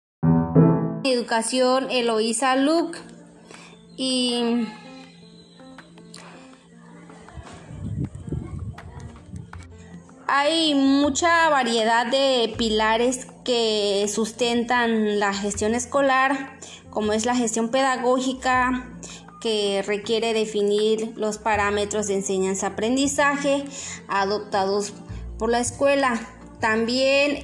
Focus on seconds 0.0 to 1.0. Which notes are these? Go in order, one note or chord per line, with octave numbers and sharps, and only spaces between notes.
E2
C3 E3 A3